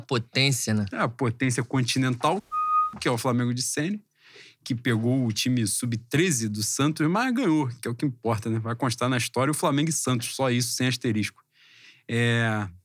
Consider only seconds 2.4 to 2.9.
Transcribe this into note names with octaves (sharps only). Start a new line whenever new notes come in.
D#6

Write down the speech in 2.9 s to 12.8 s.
que é o Flamengo de Sene, que pegou o time sub-13 do Santos, mas ganhou, que é o que importa, né? Vai constar na história o Flamengo e Santos, só isso, sem asterisco. É...